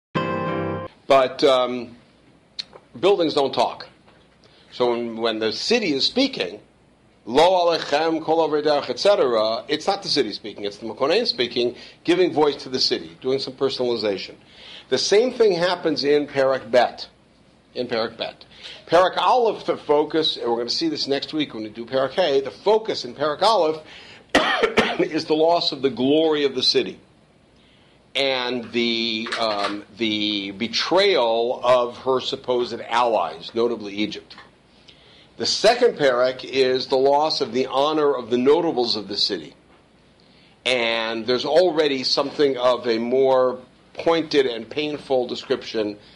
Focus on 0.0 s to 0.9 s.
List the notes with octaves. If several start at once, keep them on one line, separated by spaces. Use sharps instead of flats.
G2 E3 G3 A#3 C5
G2 E3 G3 A#3